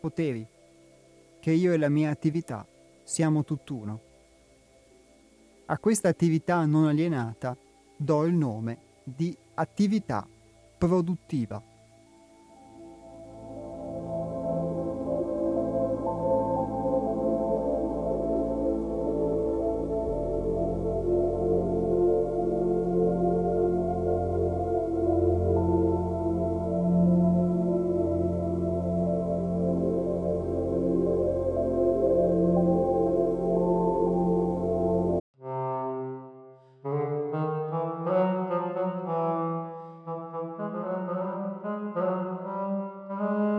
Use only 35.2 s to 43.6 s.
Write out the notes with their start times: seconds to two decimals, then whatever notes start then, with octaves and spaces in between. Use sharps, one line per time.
35.36 C3
36.85 C#3
36.93 D3
37.32 D#3
37.71 E3
38.06 F3
38.10 F#3
38.50 F3
38.75 F#3
39.02 E3
40.07 E3
40.33 E3
40.59 G#3
40.73 F3
40.84 F#3
41.08 F3
41.15 F#3
41.23 G3
41.63 G#3
41.95 F3
42.02 F#3
42.41 G3
43.09 G3
43.20 G#3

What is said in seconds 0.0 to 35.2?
poteri che io e la mia attività siamo tutt'uno. A questa attività non alienata do il nome di attività produttiva.